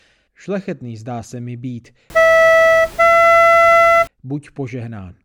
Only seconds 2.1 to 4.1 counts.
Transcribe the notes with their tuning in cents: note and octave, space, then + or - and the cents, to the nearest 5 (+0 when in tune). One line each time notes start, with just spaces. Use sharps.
E5 -15
E5 +35